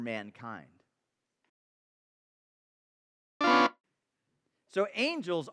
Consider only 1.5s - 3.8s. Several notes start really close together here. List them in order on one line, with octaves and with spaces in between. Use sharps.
D4 F4 B3 C#4